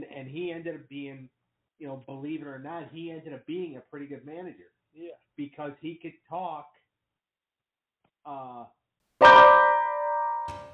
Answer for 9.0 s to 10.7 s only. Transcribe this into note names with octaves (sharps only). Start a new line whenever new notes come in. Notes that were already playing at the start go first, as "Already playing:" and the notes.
C5 D5 A#5 B5 D6 G6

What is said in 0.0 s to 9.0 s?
and he ended up being, you know, believe it or not, he ended up being a pretty good manager Yeah. because he could talk uh